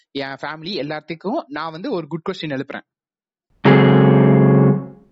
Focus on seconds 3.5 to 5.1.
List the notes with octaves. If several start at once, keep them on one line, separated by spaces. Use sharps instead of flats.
C#3 F#3 G#3 C4 G#4 A4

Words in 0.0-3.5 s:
என் ஃபேமிலி எல்லாத்துக்கும் நான் வந்து ஒரு குட் கொஸ்டின் எழுப்புறேன்.